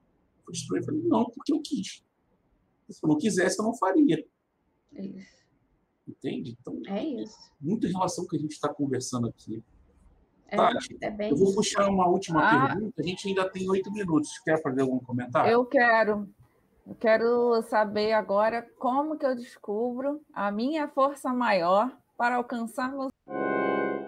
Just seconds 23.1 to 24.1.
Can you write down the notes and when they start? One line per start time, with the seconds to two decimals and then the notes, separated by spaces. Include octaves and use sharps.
23.29 C#2 E3 G3 C5 F#5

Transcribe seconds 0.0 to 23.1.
Eu falei, não, porque eu quis. Se eu não quisesse, eu não faria. É isso. Entende? Então, é isso. Muito em relação ao que a gente está conversando aqui. É, Tati, é eu vou puxar uma última ah, pergunta. A gente ainda tem oito minutos. Quer fazer algum comentário? Eu quero. Eu quero saber agora como que eu descubro a minha força maior para alcançar meu